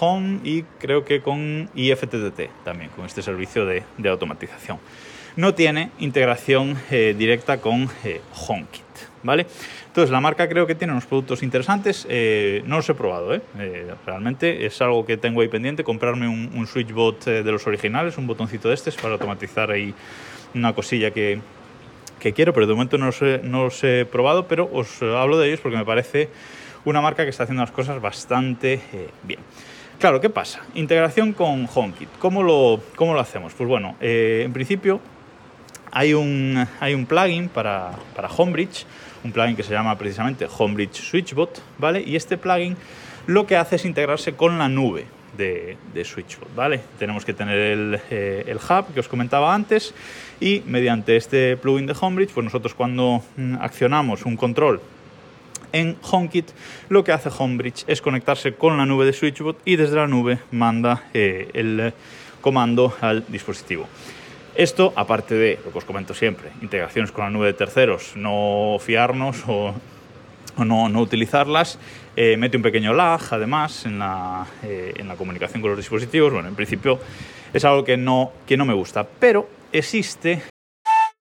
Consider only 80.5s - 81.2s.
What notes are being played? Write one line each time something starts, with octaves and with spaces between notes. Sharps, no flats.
A5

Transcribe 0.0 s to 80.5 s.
Home y creo que con IFTTT también, con este servicio de, automatización. No tiene integración eh, directa con eh, HomeKit, ¿vale? Entonces, la marca creo que tiene unos productos interesantes. Eh, no los he probado, realmente es algo que tengo ahí pendiente, comprarme un, un SwitchBot de los originales, un botoncito de estos para automatizar ahí una cosilla que, que quiero, pero de momento no los, he, probado, pero os hablo de ellos porque me parece una marca que está haciendo las cosas bastante eh, bien. Claro, ¿qué pasa? Integración con HomeKit. ¿Cómo lo, cómo lo hacemos? Pues bueno, eh, en principio hay un, hay un plugin para, para Homebridge, un plugin que se llama precisamente Homebridge Switchbot, ¿vale? Y este plugin lo que hace es integrarse con la nube de, de Switchbot, ¿vale? Tenemos que tener el, eh, el, hub que os comentaba antes y mediante este plugin de Homebridge, pues nosotros cuando mm, accionamos un control en HomeKit, lo que hace Homebridge es conectarse con la nube de Switchbot y desde la nube manda eh, el comando al dispositivo. Esto, aparte de lo que os comento siempre, integraciones con la nube de terceros, no fiarnos o, no, no, utilizarlas, eh, mete un pequeño lag además en la, eh, en la, comunicación con los dispositivos. Bueno, en principio es algo que no, que no me gusta, pero existe